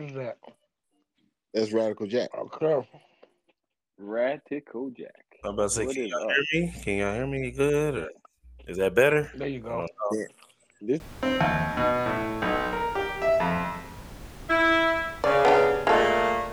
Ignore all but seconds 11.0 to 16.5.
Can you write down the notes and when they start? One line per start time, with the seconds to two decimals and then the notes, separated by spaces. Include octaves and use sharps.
11.23 C4
11.41 D#2
11.77 B2
12.06 A2
12.42 B1
12.73 A#4
12.95 G4
13.22 E5
13.40 F2
14.50 E4
15.24 C#3 D5
15.45 B3 D4 G4
15.87 A#2 G#3 A3 A4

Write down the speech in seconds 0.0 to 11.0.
is that? That's Radical Jack. Okay. Radical Jack? I'm about to say, What can y'all up? hear me? Can y'all hear me good? Or is that better? There you go. This